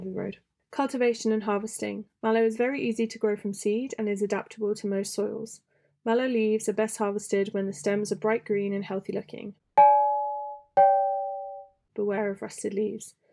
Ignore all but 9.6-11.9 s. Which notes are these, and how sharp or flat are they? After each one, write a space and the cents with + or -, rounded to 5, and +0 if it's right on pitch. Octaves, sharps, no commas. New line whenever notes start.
D5 -25 G#5 +30
C#5 +45 G5 +0